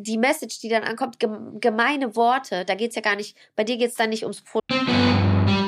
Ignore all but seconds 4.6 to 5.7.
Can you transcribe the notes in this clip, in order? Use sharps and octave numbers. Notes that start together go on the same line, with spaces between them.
C4
G2 F3 B3
G3